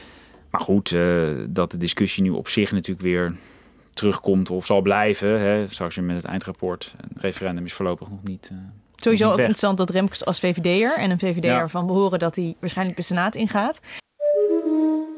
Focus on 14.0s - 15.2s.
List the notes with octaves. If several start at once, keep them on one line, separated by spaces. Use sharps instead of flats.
D5
G#4
E4
D#4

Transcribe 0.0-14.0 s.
Maar goed, dat de discussie nu op zich natuurlijk weer terugkomt of zal blijven. Hè, straks met het eindrapport. Het referendum is voorlopig nog niet. eh, Sowieso nog ook niet interessant dat Remkes als VVD'er en een VVD'er Ja. van behoren dat hij waarschijnlijk de Senaat ingaat,